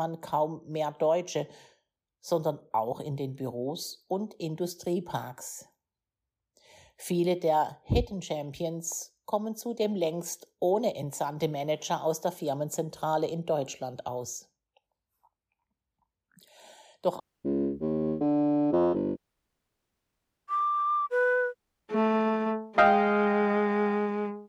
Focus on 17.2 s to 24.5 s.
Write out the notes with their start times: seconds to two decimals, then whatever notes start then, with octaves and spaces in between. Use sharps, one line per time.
17.44 C#2
17.81 D#2
18.21 D3
18.72 F2
18.94 G1
20.49 D6
21.11 B4
21.92 A3
22.78 G#3 D#5 F5 G5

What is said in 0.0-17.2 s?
man kaum mehr Deutsche, sondern auch in den Büros und Industrieparks. Viele der Hidden Champions kommen zudem längst ohne entsandte Manager aus der Firmenzentrale in Deutschland aus. Doch